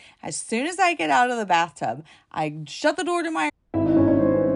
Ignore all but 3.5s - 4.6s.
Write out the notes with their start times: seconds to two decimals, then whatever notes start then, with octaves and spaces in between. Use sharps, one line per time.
3.74 G#1 E4 E5
3.85 D#4 D#5
3.96 G#1 C#4 C#5
4.08 C#4 C#5
4.19 G3 C5
4.34 B4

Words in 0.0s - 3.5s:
As soon as I get out of the bathtub, I shut the door to my